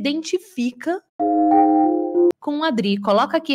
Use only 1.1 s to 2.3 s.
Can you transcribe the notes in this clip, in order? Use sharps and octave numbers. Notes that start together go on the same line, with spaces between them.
D#4 G#4 C5 F5
D#4 G#4 C5 G5
F4 C5
F4 C5